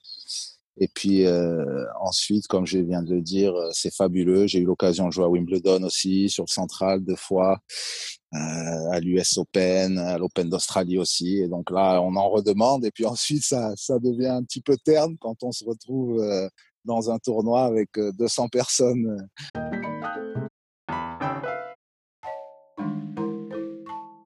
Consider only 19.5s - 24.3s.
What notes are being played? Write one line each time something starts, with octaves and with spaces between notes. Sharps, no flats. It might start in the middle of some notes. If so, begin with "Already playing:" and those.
D#1 A#3 D#5 G5 G6
A#2 G3 G6 B6
G#1 A#3 D5 B5 C#7
F5 G5 A5 D#6 F#6 G6
A3 C4 A4
C3 G#3 A3
E2 B5
G#1 C#3 G5 B5 E6
B4 E5 F5
C#5 D#5 F#5 A5
D#3 E3 G3 G#3 D4 D#4
E3 G#3 E4 A#4 A#5 C6
E4 A4 C5
A5 C#6